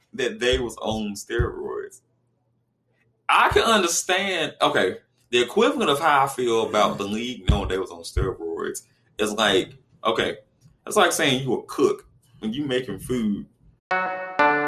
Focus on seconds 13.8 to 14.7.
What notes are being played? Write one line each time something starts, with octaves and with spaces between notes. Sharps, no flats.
F#3 F#4
D3 D4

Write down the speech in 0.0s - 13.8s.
that they was on steroids. I can understand. Okay, the equivalent of how I feel about the league knowing they was on steroids is like okay, that's like saying you a cook when you making food